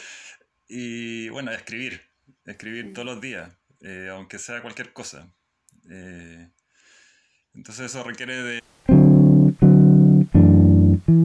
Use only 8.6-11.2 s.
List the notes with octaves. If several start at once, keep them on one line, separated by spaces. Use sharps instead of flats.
D3 F#3 C4
D3 F#3 C4
F#2 E3 A3 D4
E3